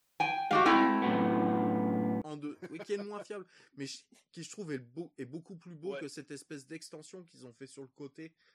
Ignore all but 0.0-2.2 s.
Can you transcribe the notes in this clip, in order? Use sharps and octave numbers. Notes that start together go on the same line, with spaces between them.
G5 G#5
G#3 F#4 G4 F5
A3 C4 E4
F#2 A2 B3